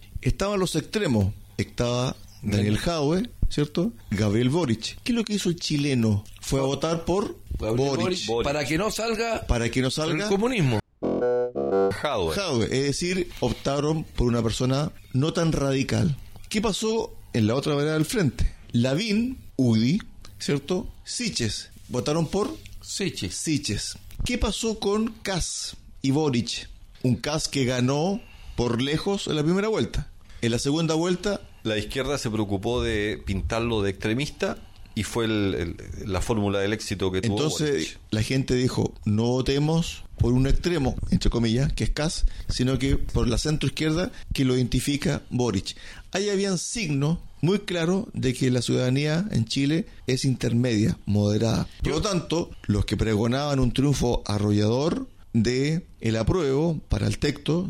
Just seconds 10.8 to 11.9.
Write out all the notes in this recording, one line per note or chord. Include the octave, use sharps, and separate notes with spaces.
F1
B2
C#2
G2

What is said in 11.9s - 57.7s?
Jaue. Es decir, optaron por una persona no tan radical. ¿Qué pasó en la otra vereda del frente? Lavín, UDI, ¿cierto? Siches. Votaron por Siches. Siches. ¿Qué pasó con Kass y Boric? Un Kass que ganó por lejos en la primera vuelta. En la segunda vuelta la izquierda se preocupó de pintarlo de extremista y fue la fórmula del éxito que tuvo. Entonces la gente dijo, no votemos por un extremo, entre comillas, que es Kass, sino que por la centro izquierda que lo identifica Boric. Ahí habían signos muy claros de que la ciudadanía en Chile es intermedia, moderada. Por lo tanto, los que pregonaban un triunfo arrollador de el apruebo para el texto,